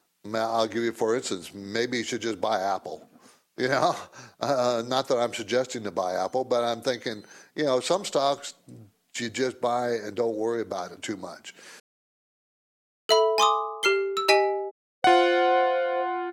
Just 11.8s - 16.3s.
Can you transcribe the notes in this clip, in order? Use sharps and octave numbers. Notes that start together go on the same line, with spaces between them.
A4 E5 B5
G#5 C6 D6 D#6
G4 F6 C7 G7
E6
G4 D#5 G#5 B6 D7
F4 C5 F#5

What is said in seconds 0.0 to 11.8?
I'll give you for instance. Maybe you should just buy Apple you know, uh, not that I'm suggesting to buy Apple, but I'm thinking, you know, some stocks you just buy and don't worry about it too much,